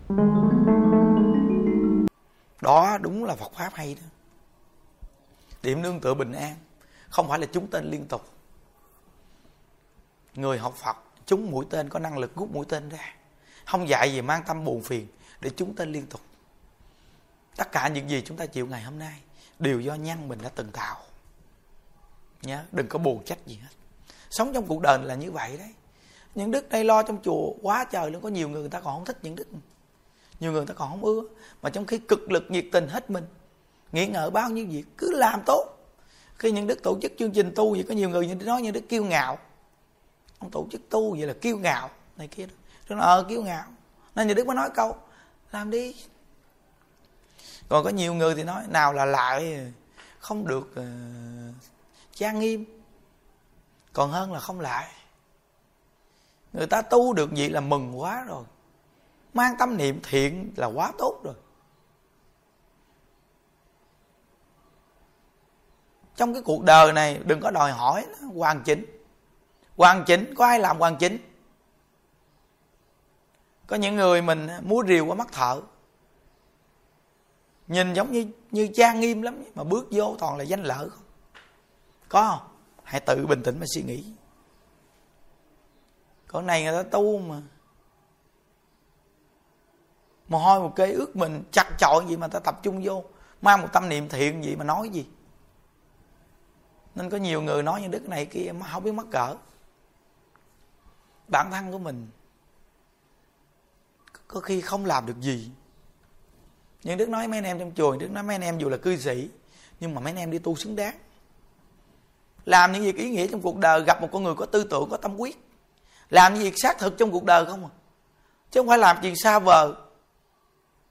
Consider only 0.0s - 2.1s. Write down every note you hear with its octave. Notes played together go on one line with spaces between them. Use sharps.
G3
D#3 G#3
F#3
A3
B3
A3 D#4
F3
A3
A#3
G#3 A4
C#4
F#4
A3 D#4
G3